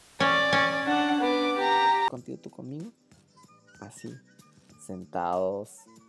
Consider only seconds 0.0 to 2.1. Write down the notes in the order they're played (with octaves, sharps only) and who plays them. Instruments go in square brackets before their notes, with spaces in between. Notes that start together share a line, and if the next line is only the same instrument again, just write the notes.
[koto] C#4 [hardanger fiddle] D5
[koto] C#4
[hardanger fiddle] D4 F#5
B3 D6
G4 A#5